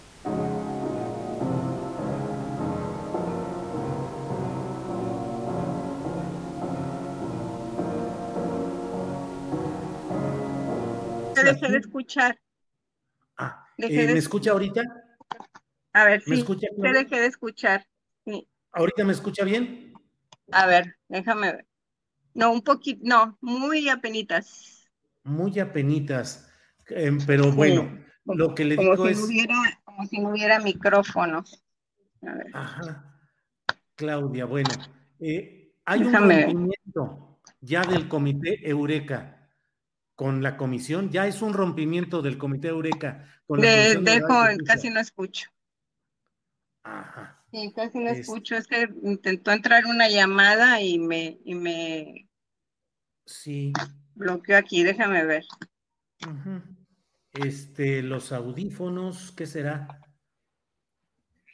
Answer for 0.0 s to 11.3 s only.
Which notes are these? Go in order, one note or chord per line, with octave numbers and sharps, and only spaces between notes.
F2 C#3 G#3 D#4 F#4
A#2 G#3 D#4 F#4
C2 C3 F3 C4
D#2 C#3 G#3
F1 F2 D#3 G#3 D#4
F#2 F3 A#3
C#2 C3 D#3 A#3
C2 C3 F#3
A#2 F#3 C#4 F#4
F#1 F2 C#3 F#3 C#4
D#2 C#3 F3
F#2 C#3 F3 C4
C2 A#2 F3
G#1 F#2 F3 A#3 F4
F#2 F3 A#3 C#4 F4
F#2 C#3 F#3 C#4
D#2 D#3 F#3
F#1 F#2 C#3 G#3 D#4
A#2 F#3 A#3 F4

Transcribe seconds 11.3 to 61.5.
que dejé de escuchar. Ah, eh, ¿me escucha ahorita? A ver, ¿Me sí, escucha te dejé de escuchar. ¿Ahorita me escucha bien? A ver, déjame ver. No, un poquito, no, muy apenitas. Muy apenitas. Em, pero bueno, lo que le digo es. como si no hubiera micrófono. Ajá. Claudia, bueno. Eh, hay un rompimiento ya del comité Eureka con la comisión, ya es un rompimiento del comité Eureka. Con la dejo, casi no escucho. Ajá. Sí, casi no escucho, es que intentó entrar una llamada y me, y me sí. bloqueó aquí, déjame ver. Este, los audífonos, ¿qué será?